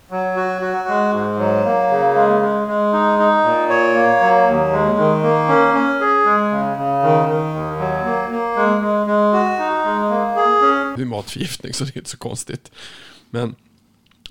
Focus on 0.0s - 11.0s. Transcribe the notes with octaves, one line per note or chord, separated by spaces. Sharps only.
F#3
F#4
F#4
G#3
G#2
F#3
A#3
C#3
G#3
G#3
G#3
D#4
D#4
A#2
C#5
A#3
F#3
D#2
G#3
D#3
A#3
C#4
C#4
G#4
G#3
C#3
C#3
D#3
D#3
D#2
F#3
A#3
A#3
G#3
G#3
G#3
F#4
D#4
G#3
A#3
G#4
C#4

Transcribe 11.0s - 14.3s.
Det är matförgiftning så det är inte så konstigt. Men